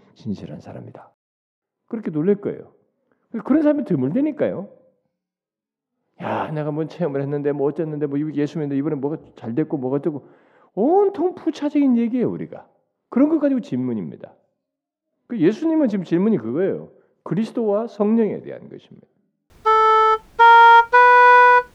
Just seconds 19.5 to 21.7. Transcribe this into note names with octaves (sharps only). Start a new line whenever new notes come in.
A4
A#4
B4